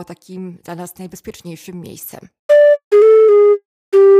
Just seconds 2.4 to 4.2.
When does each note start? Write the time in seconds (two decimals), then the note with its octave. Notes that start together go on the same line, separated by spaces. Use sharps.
2.49 D5
2.92 G#4
3.02 A4
3.29 G#4
3.93 G4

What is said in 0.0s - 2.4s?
takim dla nas najbezpieczniejszym miejscem.